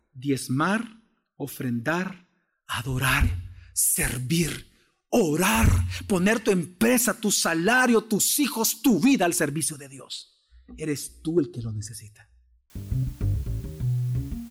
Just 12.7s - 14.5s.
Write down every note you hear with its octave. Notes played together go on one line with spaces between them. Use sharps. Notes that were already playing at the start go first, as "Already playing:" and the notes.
G1
C3
D4
G1
C#2
A1
D#2
B2
C#2
A#3